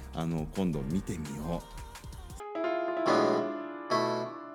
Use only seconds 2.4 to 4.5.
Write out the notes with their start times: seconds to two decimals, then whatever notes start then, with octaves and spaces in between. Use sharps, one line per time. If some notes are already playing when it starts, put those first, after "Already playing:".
Already playing: G#4
2.55 E4
2.64 F4
2.88 F4
2.97 E4
3.06 B1 A2 E3 G#3 B3 D4
3.90 B2 A3 E4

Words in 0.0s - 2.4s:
あの今度見てみよう。